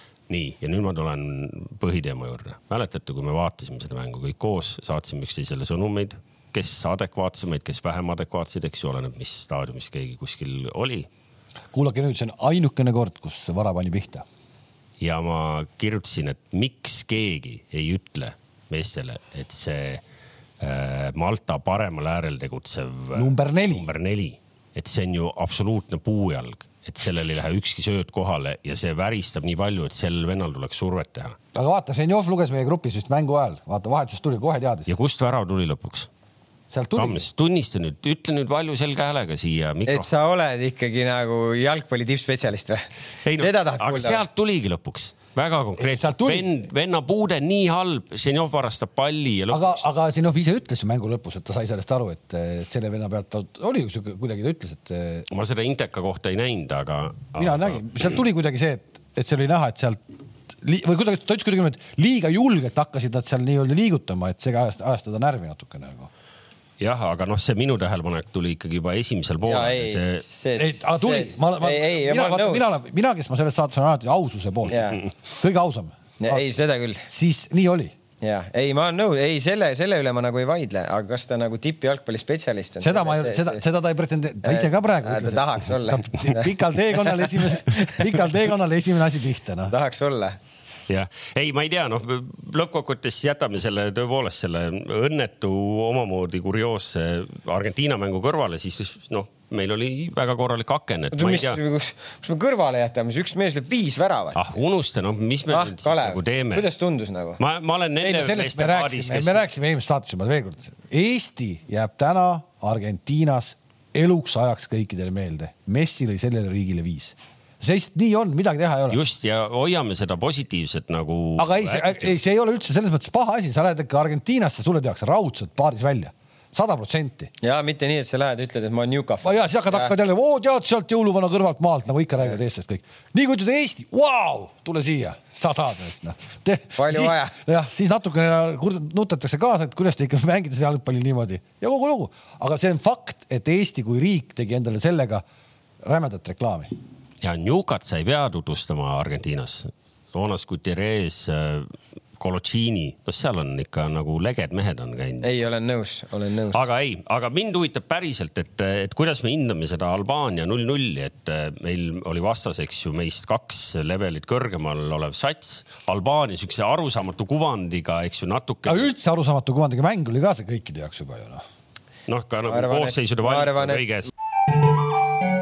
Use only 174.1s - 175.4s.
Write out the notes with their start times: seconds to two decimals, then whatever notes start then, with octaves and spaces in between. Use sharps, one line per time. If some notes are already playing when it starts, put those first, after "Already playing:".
174.18 A5
174.32 G5
174.47 D3 A5
174.62 D3 B5
174.77 D6
174.91 G5
175.21 F#3 F#5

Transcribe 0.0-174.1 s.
nii, ja nüüd ma tulen põhiteema juurde. mäletate, kui me vaatasime seda mängu kõik koos, saatsime üksteisele sõnumeid, kes adekvaatsemaid, kes vähem adekvaatseid, eks ju, oleneb, mis staadiumis keegi kuskil oli. Kuulake nüüd, see on ainukene kord, kus vara pani pihta. ja ma kirjutasin, et miks keegi ei ütle meestele, et see äh, Malta paremal äärel tegutsev. number neli. number neli, et see on ju absoluutne puujalg et sellel ei lähe ükski sööt kohale ja see väristab nii palju, et sel vennal tuleks survet teha. aga vaata, Ženjov luges meie grupis vist mängu ajal, vaata vahetusest tuli, kohe teadis. ja kust värav tuli lõpuks? Sealt tuli. tunnista nüüd, ütle nüüd valju selge häälega siia. et sa oled ikkagi nagu jalgpalli tippspetsialist või? seda tahad kuulda? sealt tuligi lõpuks väga konkreetselt, vend, venna puude nii halb, Ženjov varastab palli ja lõpuks. aga, aga Ženjov ise ütles ju mängu lõpus, et ta sai sellest aru, et selle venna pealt ta oli ju sihuke, kuidagi ta ütles, et. ma seda Inteka kohta ei näinud, aga. mina aga... nägin, sealt tuli kuidagi see, et, et see oli näha, et sealt või kuidagi, ta ütles kuidagi niimoodi, et liiga julgelt hakkasid nad seal nii-öelda liigutama, et see ajas, ajas teda närvi natuke nagu jah, aga noh, see minu tähelepanek tuli ikkagi juba esimesel poolel. ei, see, see, ei, aga tuli, ma, ma, mina, mina olen, mina, kes ma selles saates olen alati aususe poolt, kõige ausam. ei, seda küll. siis nii oli ja ei, ma olen nõus, ei selle, selle üle ma nagu ei vaidle, aga kas ta nagu tippjalgpallispetsialist on? seda ma ei, seda, seda ta ei pretendeeri, ta ise ka praegu ütles. ta tahaks olla. pikal teekonnal esimest, pikal teekonnal esimene asi pihta, noh. tahaks olla jah, ei, ma ei tea, noh lõppkokkuvõttes jätame selle tõepoolest selle õnnetu omamoodi kurioosse Argentiina mängu kõrvale, siis noh, meil oli väga korralik aken, et ma ei tea. kus, kus me kõrvale jätame, üks mees lööb viis väravat. ah unusta, no mis me ah, nüüd siis nagu teeme. kuidas tundus nagu? ma, ma olen nende meeste paadis, kes. me rääkisime eelmises saates juba veel kord, Eesti jääb täna Argentiinas eluks ajaks kõikidele meelde. Messi lõi sellele riigile viis see lihtsalt nii on, midagi teha ei ole. just ja hoiame seda positiivset nagu. aga ei, see, ei, see ei ole üldse selles mõttes paha asi, sa lähed ikka Argentiinasse, sulle tehakse raudselt paaris välja sada protsenti. ja mitte nii, et sa lähed, ütled, et ma olen Newcastle. ja siis hakkad, hakkad jälle, oo tead sealt jõuluvana kõrvalt maalt nagu ikka räägivad eestlased kõik. nii kui ütled Eesti, vau, tule siia, sa saad neist noh. palju vaja. jah, siis natukene nutatakse kaasa, et kuidas te ikka mängite jalgpalli niimoodi ja kogu lugu. aga see on fakt, et Eesti kui riik tegi endale sellega rämedat reklaami ja Newcat sa ei pea tutvustama Argentiinas. Jonas Gutierrez, äh, Coloccini, no seal on ikka nagu leged mehed on käinud. ei, olen nõus, olen nõus. aga ei, aga mind huvitab päriselt, et, et kuidas me hindame seda Albaania null-nulli, et äh, meil oli vastas, eks ju, meist kaks levelit kõrgemal olev sats. Albaania siukse arusaamatu kuvandiga, eks ju, natuke. üldse arusaamatu kuvandiga mäng oli ka see kõikide jaoks juba ju noh noh, ka nagu koosseisude valik kõiges.